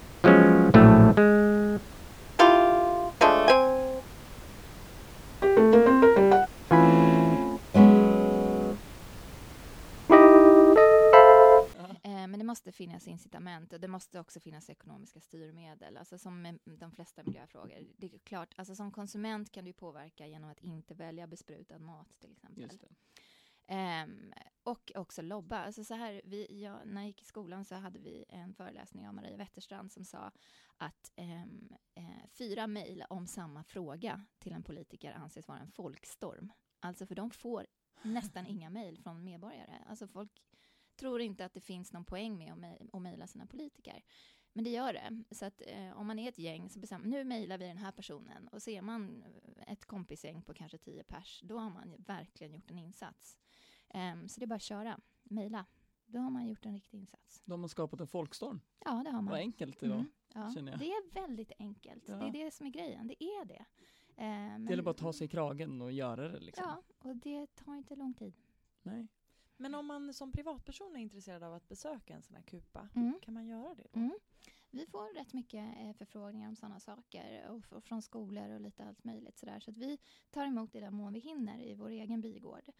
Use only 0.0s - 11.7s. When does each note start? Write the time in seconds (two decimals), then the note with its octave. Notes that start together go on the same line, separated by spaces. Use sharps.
0.24 F3 F#3 G#3 B3 C#4
0.74 A#1 A2 F#3 A3
1.17 G#3
2.39 D3 E4 F4 G4
3.21 F3 G#3 A3 D4
3.48 C4 G#5
5.42 G4
5.57 A3
5.73 A#3
5.86 C4
6.02 A#4
6.16 G3
6.31 F#5
6.71 E3 A3 C4 C#4 F4 G#5 B5
7.74 F#3 G#3 B3 C#4
10.10 D#4 E4 G4 D#5
10.76 A4 D#5
11.13 A4 C5 E5 F5 B5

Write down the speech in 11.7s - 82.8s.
Ja. Eh, men det måste finnas incitament och det måste också finnas ekonomiska styrmedel. Alltså som med de flesta miljöfrågor. Det är klart, alltså som konsument kan du påverka genom att inte välja besprutad mat till exempel. Ehm, och också lobba. Alltså så här, vi, jag, när jag gick i skolan så hade vi en föreläsning av Maria Wetterstrand som sa att ehm, eh, fyra mejl om samma fråga till en politiker anses vara en folkstorm. Alltså för de får nästan inga mejl från medborgare. Alltså folk tror inte att det finns någon poäng med att mejla sina politiker. Men det gör det. Så att eh, om man är ett gäng så bestämmer nu mejlar vi den här personen och ser man ett kompisgäng på kanske tio pers, då har man verkligen gjort en insats. Ehm, så det är bara att köra, mejla. Då har man gjort en riktig insats. De har skapat en folkstorm. Ja, det har man. Vad enkelt det var. Mm, ja. känner jag. Det är väldigt enkelt. Ja. Det är det som är grejen. Det är det. Ehm, Det gäller bara att ta sig i kragen och göra det liksom. Ja, och det tar inte lång tid. Nej. Men om man som privatperson är intresserad av att besöka en sån här kupa, Mm. kan man göra det då? Mm. Vi får rätt mycket eh, förfrågningar om sådana saker och, från skolor och lite allt möjligt sådär. Så att vi tar emot i den mån vi hinner i vår egen bygård.